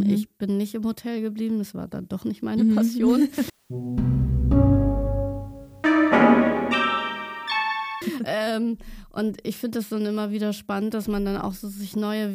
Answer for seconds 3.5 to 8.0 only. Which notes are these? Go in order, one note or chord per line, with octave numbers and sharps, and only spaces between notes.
B2
C2
G1 C#4
D#4 E4 D5
D#2 B2 E3 G3 G#3 C#4
A#5 D6 E6 G6
A5 C#6 A6